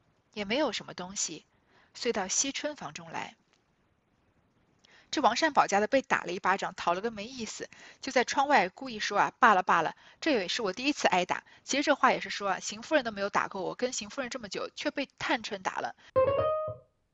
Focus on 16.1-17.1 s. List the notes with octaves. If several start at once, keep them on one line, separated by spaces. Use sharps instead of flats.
C5
C#5
D#5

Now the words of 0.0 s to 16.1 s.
也没有什么东西，遂到惜春房中来。这王善保家的被打了一巴掌，讨了个没意思，就在窗外故意说啊，罢了罢了，这也是我第一次挨打。其实这话也是说啊，邢夫人都没有打过我，跟邢夫人这么久，却被探春打了。